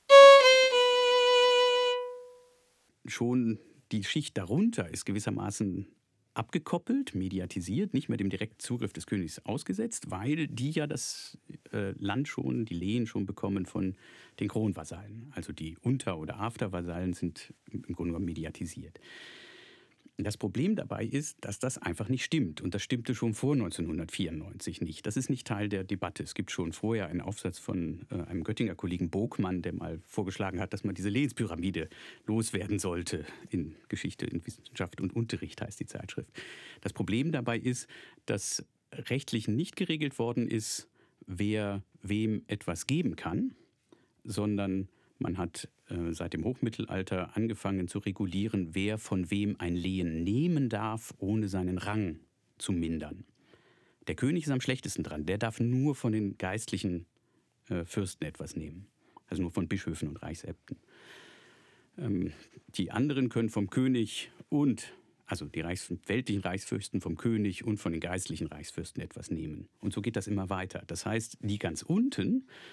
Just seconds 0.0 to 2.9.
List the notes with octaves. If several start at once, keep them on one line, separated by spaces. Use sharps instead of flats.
C#5
C5
B4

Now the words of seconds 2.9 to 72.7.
schon die Schicht darunter ist gewissermaßen abgekoppelt, mediatisiert, nicht mehr dem direkten Zugriff des Königs ausgesetzt, weil die ja das äh, Land schon, die Lehen schon bekommen von den Kronvasallen. Also die Unter- oder Aftervasallen sind im Grunde genommen mediatisiert. Das Problem dabei ist, dass das einfach nicht stimmt. Und das stimmte schon vor 1994 nicht. Das ist nicht Teil der Debatte. Es gibt schon vorher einen Aufsatz von äh, einem Göttinger Kollegen Bogmann, der mal vorgeschlagen hat, dass man diese Lehenspyramide loswerden sollte. In Geschichte, in Wissenschaft und Unterricht heißt die Zeitschrift. Das Problem dabei ist, dass rechtlich nicht geregelt worden ist, wer wem etwas geben kann, sondern man hat äh, seit dem Hochmittelalter angefangen zu regulieren, wer von wem ein Lehen nehmen darf, ohne seinen Rang zu mindern. Der König ist am schlechtesten dran. Der darf nur von den geistlichen äh, Fürsten etwas nehmen. Also nur von Bischöfen und Reichsäbten. Ähm, die anderen können vom König und also die Reichs weltlichen Reichsfürsten vom König und von den geistlichen Reichsfürsten etwas nehmen. Und so geht das immer weiter. Das heißt, die ganz unten,